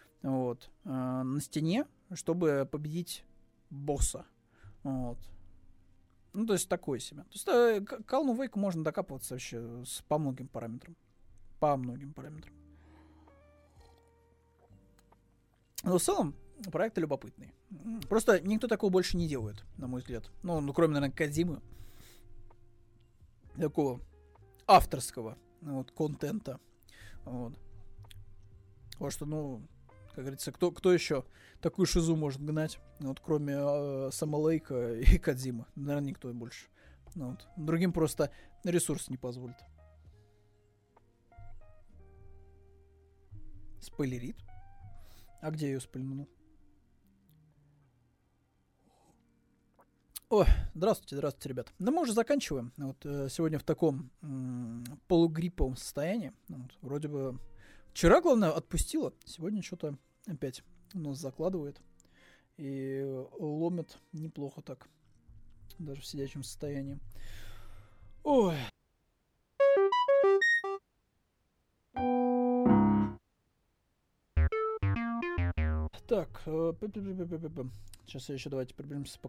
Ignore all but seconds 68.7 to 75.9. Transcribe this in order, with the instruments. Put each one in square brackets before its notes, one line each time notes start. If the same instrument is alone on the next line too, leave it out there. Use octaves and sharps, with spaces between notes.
[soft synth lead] C#5
G4
B5
C#5
G4
A#6
G4
[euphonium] B3 [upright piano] G5
[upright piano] C#2 G#2
[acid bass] D#2
A4
G2
A#3
F4
F2
D#2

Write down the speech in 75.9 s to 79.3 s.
так. Э, Сейчас еще давайте проберемся по